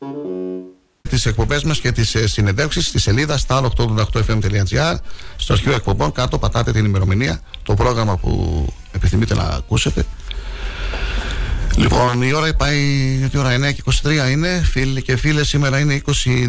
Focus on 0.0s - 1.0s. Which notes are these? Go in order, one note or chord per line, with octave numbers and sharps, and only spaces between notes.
C#3
D3
F#2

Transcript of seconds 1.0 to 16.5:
τις εκπομπές μας και τις ε, συνεντεύξεις στη σελίδα star888fm.gr. Στο αρχείο εκπομπών κάτω πατάτε την ημερομηνία, το πρόγραμμα που επιθυμείτε να ακούσετε. Λοιπόν, η ώρα πάει, η ώρα 9 και 23 είναι, φίλοι και φίλες, σήμερα είναι 20